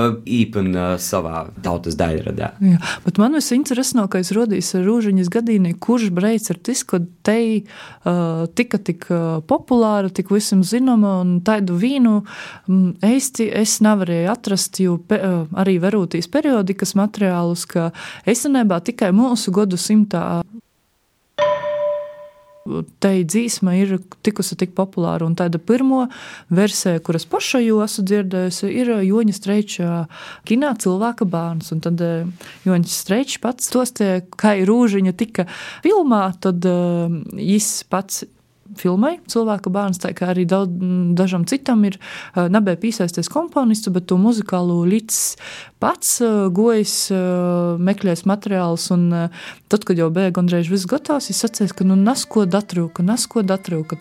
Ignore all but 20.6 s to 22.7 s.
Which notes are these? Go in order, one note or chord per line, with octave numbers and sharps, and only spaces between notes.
D5 B5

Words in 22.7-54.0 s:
te dzīsma ir tikusi tik populāra. Un tāda pirmo versija, kuras paša jau esmu dzirdējusi, ir Joņa Streiča kinā cilvēka bērns, un tad Joņa Streičs pats tos tie, kā Rūžiņa tika filmā, tad uh, viņš pats filmai cilvēka bērns, tā kā arī daudz, dažam citam ir nebija piesaisties komponistu, bet to muzikālo līdz pats gojas, meklēs materiālus, un tad, kad jau bija gandrīz viss gatavs, es atceros, ka nu nasko datrūka, nasko datrūka,